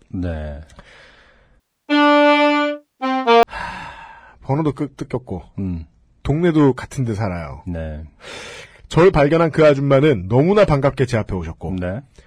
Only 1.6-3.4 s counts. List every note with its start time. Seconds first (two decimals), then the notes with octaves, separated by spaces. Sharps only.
1.90 D4
3.02 C4
3.26 A#3